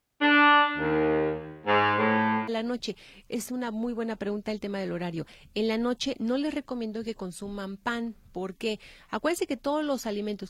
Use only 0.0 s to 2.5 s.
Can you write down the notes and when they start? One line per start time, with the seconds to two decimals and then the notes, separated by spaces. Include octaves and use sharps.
0.22 D4
0.78 D#2
1.67 G#2
1.98 A2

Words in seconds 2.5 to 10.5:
la noche. Es una muy buena pregunta el tema del horario. En la noche no les recomiendo que consuman pan porque acuérdense que todos los alimentos